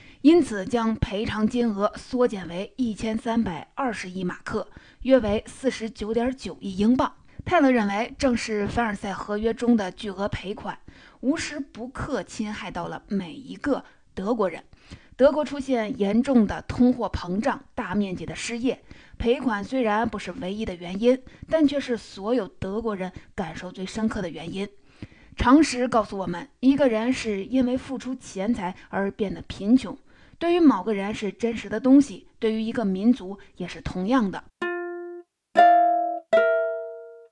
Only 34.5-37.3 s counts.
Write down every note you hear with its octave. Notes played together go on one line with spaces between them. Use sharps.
F4
E4 D5 F5
A#4 E5